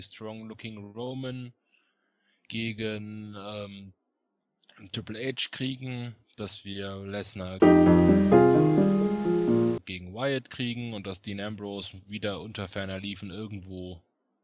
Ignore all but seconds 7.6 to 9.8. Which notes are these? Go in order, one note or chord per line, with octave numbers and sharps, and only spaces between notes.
F2 D#4 G4
F2
G3
C3 F4 G#4
D#3
G3
G#3
F3
A#2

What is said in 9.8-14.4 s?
gegen Wyatt kriegen und dass Dean Ambrose wieder unter ferner Liefen irgendwo